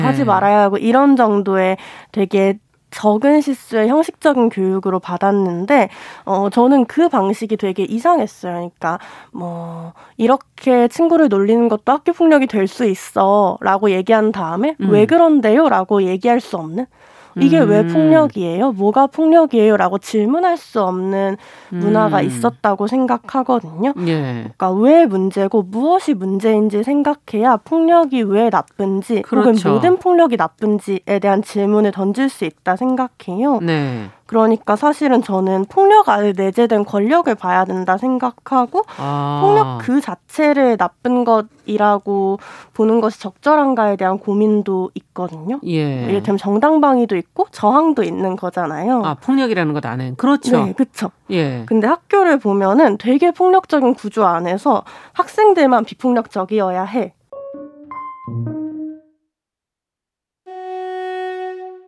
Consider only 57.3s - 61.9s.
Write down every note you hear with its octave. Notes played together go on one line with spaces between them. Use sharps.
C#5
D4
C6
A#2
D#4
D#4
F#4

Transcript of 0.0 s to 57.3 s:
하지 말아야 하고 이런 정도의 되게 적은 실수의 형식적인 교육으로 받았는데 어 저는 그 방식이 되게 이상했어요. 그러니까 뭐 이렇게 친구를 놀리는 것도 학교 폭력이 될 수 있어라고 얘기한 다음에 음. 왜 그런데요라고 얘기할 수 없는 이게 음. 왜 폭력이에요? 뭐가 폭력이에요? 라고 질문할 수 없는 문화가 음. 있었다고 생각하거든요. 예. 그러니까 왜 문제고 무엇이 문제인지 생각해야 폭력이 왜 나쁜지 그렇죠. 혹은 모든 폭력이 나쁜지에 대한 질문을 던질 수 있다 생각해요. 네. 그러니까 사실은 저는 폭력 안에 내재된 권력을 봐야 된다 생각하고 아. 폭력 그 자체를 나쁜 것이라고 보는 것이 적절한가에 대한 고민도 있거든요. 예. 이를테면 정당방위도 있고 저항도 있는 거잖아요. 아 폭력이라는 것 안에 그렇죠. 네, 그렇죠. 예. 근데 학교를 보면은 되게 폭력적인 구조 안에서 학생들만 비폭력적이어야 해.